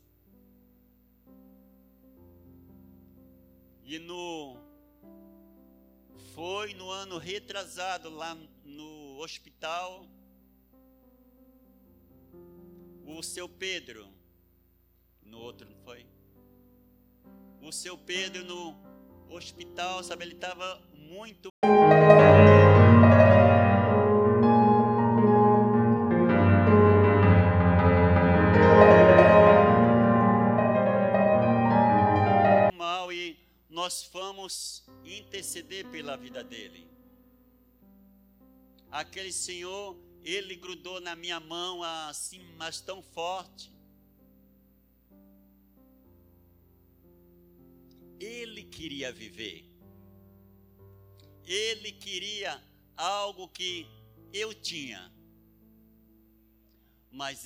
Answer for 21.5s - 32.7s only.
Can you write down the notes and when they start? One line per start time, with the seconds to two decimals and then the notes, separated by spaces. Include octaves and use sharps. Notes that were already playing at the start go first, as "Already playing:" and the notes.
21.63 G#3 G5
21.82 D#3
21.91 D#5
22.01 G#3
22.10 D#5
22.19 G2 C#5
22.38 G#3
22.47 C5
22.56 G2
22.75 A#2
22.94 A#2
23.03 D#5
23.11 G3 C#5
23.20 D#5
23.31 G3 F5
23.49 G3
23.68 G3
23.87 G#3
24.05 G#3
24.24 A#2
24.43 A#2 G#5
24.61 G#3
24.80 G#3
24.98 A#2 A#5
25.18 G#3
25.27 G#5
25.36 G#3
25.54 G#3
25.73 A#2
25.93 A#2
26.11 F3 C5
26.29 G2
26.48 G2
26.67 G#3
26.86 G2
27.04 G2
27.23 F2
27.41 F2
27.60 F2
27.79 F2
27.97 F2
28.16 F2
28.34 G#2
28.53 G#2 A#4
28.62 C5
28.71 G#3
28.81 D#5
28.90 F3 C#5
29.09 F3 C#5
29.18 D#5
29.28 G#3
29.46 G3 F5
29.65 A#2
29.84 G3
30.03 G3
30.21 G3
30.40 G3
30.58 G3 D#5
30.75 G3 C5
30.86 C#5
30.95 G3
31.14 G3 D#5
31.33 A#2
31.42 G5
31.51 G3
31.65 A#5
31.70 G3 G#5
31.89 G#2
31.98 G5
32.07 G#2
32.16 G5
32.26 G3 F5
32.44 G3 D#5